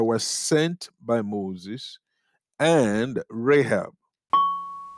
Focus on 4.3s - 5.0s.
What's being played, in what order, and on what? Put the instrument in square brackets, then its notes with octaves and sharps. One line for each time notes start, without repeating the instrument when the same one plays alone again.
[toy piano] C#6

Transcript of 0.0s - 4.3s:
were sent by Moses and Rahab.